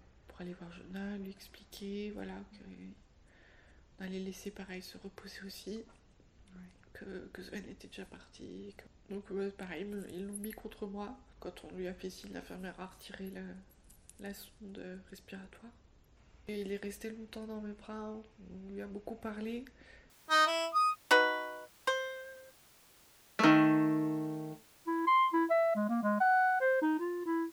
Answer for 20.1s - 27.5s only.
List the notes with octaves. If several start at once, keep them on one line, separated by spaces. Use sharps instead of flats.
D#4
E4
D#6
D#4 F#4 B4
C5
D#3 A3
E4
C6
E4
E5
G#3
A#3
G#3
F#5
C5
D#4
F4
E4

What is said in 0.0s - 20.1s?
pour aller voir Jonah, lui expliquer, voilà, qu'on allait laisser pareil se reposer aussi. Que, que Sven était déjà parti. que- Donc euh, pareil, ils l'ont mis contre moi. Quand on lui a fait signe, l'infirmière a retiré la, la sonde respiratoire. Et il est resté longtemps dans mes bras, on lui a beaucoup parlé.